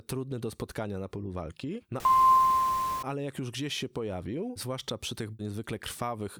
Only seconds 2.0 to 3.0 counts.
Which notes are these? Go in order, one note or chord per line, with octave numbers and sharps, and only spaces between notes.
C6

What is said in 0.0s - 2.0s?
trudny do spotkania na polu walki, no